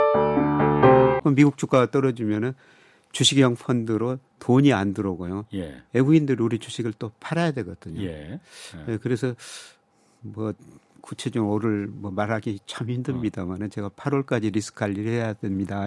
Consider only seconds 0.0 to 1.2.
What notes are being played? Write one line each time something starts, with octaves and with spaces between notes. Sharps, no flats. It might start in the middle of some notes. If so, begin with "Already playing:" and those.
Already playing: A4 D5
D2
D3
D2
C3 G4 C5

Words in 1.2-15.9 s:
그럼 미국 주가가 떨어지면은 주식형 펀드로 돈이 안 들어오고요. 예. 외국인들이 우리 주식을 또 팔아야 되거든요. 예. 예. 그래서 뭐 구체적으로 오를 뭐 말하기 참 힘듭니다만은 어. 제가 8월까지 리스크 관리를 해야 됩니다.